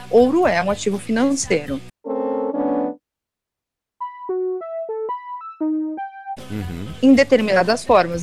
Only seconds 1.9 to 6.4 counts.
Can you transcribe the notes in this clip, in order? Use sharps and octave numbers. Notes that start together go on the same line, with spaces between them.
A3 C4 C#4 A4 A#4
F3 A3 B3 C#4 D4
B5
F#4
E5
A4
B5
E6
D#4
G5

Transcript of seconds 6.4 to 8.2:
Uhum. Em determinadas formas.